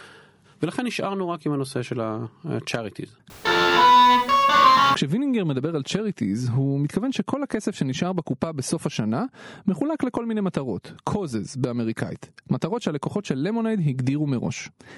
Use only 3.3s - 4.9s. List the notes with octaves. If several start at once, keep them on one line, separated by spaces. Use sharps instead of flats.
F4 A4
B3
C#5
D4 C#5
C4
C2 C#4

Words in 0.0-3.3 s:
ולכן נשארנו רק עם הנושא של ה-charities.